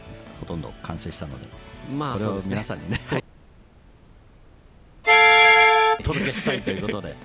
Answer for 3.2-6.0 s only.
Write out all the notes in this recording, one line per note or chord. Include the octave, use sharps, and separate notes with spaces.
A4 F5 G#6 C7 D7